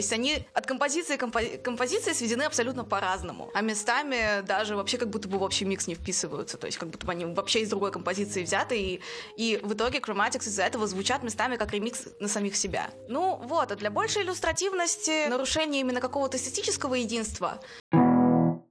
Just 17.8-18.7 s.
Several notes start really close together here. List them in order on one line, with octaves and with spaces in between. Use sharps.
E3 B2 E2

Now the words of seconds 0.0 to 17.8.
есть они от композиции к компози- композиции сведены абсолютно по-разному. А местами даже вообще как будто бы в общий микс не вписываются. То есть как будто бы они вообще из другой композиции взяты. И, и в итоге Chromatics из-за этого звучат местами как ремикс на самих себя. Ну вот, а для большей иллюстративности, нарушения именно какого-то эстетического единства,